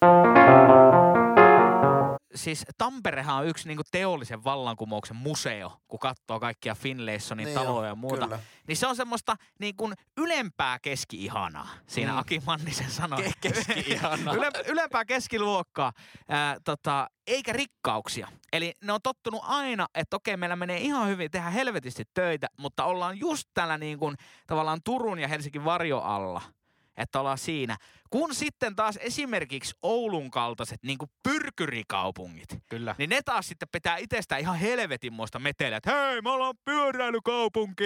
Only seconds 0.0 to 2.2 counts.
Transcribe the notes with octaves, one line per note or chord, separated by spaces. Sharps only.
F3
A#3
C#4 F4
C3
C3
F3
A#3
F#3 F4 G#4
A#3
C#3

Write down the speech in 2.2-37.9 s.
siis Tamperehan on yksi niin kun teollisen vallankumouksen museo, kun katsoo kaikkia Finlaysonin Niin taloja ja muuta. kyllä. Niin se on semmoista niin kun ylempää keski-ihanaa, siinä Mm. Aki Mannisen sanoi. Ke-. Yle, ylempää keskiluokkaa, ää, tota, eikä rikkauksia. Eli ne on tottunut aina, että okei, meillä menee ihan hyvin tehdä helvetisti töitä, mutta ollaan just tällä niin kuin, tavallaan Turun ja Helsingin varjo alla että ollaan siinä. Kun sitten taas esimerkiksi Oulun kaltaiset niin kuin pyrkyrikaupungit, Kyllä. niin ne taas sitten pitää itsestään ihan helvetinmoista meteliä, että hei, me ollaan pyöräilykaupunki.